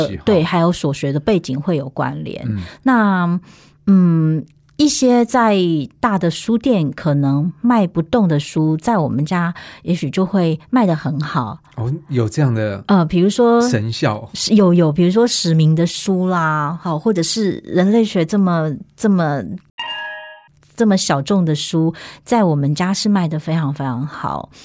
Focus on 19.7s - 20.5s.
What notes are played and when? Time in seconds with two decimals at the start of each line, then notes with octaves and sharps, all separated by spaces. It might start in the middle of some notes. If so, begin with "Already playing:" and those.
19.79 A#5
19.83 D#5
19.87 G#5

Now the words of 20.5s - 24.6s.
这么小众的书，在我们家是卖的非常非常好。